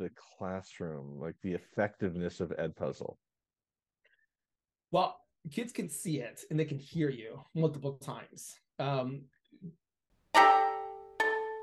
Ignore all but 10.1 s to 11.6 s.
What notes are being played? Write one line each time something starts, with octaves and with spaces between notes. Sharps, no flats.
G4 A4 D5 A#5
A4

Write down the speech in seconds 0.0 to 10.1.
the classroom, like the effectiveness of Edpuzzle? Well, kids can see it and they can hear you multiple times. Um,